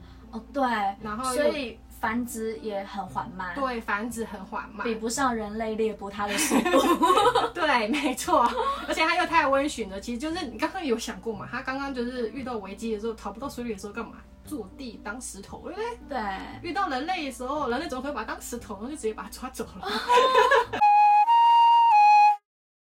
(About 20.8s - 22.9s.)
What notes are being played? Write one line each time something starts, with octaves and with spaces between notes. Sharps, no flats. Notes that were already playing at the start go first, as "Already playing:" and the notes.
Already playing: G#5
A#5
G#5